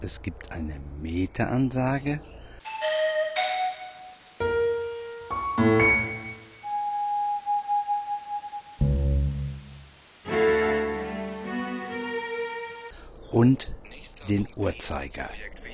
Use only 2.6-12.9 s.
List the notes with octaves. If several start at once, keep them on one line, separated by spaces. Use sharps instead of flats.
A5
D#5
F#5
A#4
C#6
A2
C#7
G#5
G#5
C#2
D2 A3 E4 F#4 A4 F5
G3 A3
B3 F#4
A#4